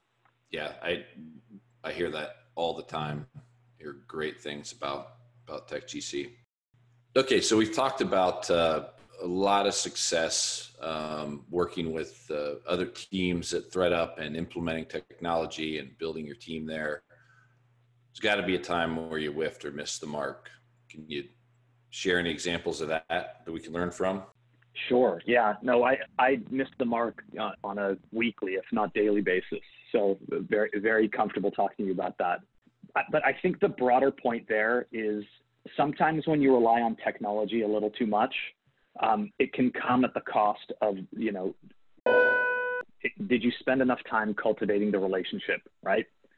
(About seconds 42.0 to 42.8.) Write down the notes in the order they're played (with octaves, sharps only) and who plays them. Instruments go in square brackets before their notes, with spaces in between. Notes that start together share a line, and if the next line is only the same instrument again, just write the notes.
[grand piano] B4